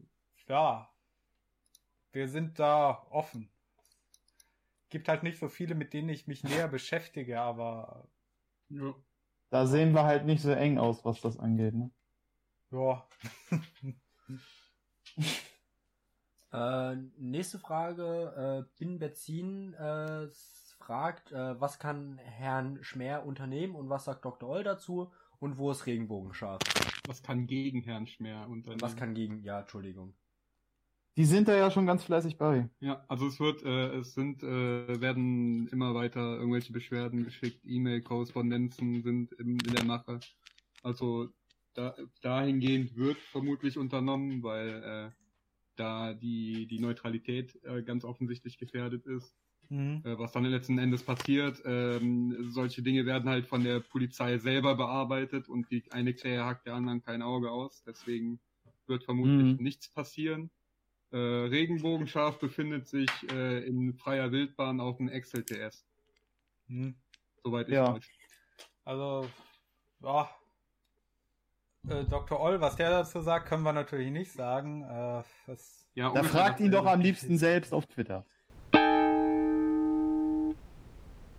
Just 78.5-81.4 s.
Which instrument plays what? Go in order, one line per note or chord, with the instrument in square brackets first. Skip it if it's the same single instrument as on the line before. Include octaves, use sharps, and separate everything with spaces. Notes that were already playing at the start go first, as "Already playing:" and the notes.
[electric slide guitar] D#4 A4 G5 G#5